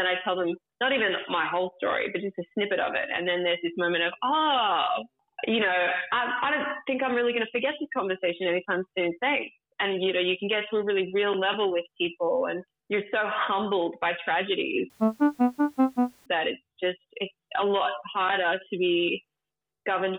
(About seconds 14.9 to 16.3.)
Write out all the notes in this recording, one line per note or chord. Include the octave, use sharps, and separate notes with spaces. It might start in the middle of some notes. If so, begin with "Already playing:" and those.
A3
D4
B3
D4
C4
B3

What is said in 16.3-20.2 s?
that it's just, it's a lot harder to be governed